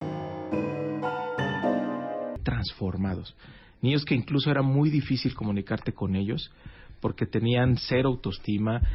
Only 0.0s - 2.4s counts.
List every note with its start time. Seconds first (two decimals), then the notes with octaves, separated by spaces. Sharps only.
0.01 G#1 F#2
0.51 G#2 D3 B4 D#7
1.02 B4 F#5 A5 A#5 F6
1.37 G2 C#3 A#3 A5 A6 F#7
1.62 B3 D4 D#4 F4 G#4 C5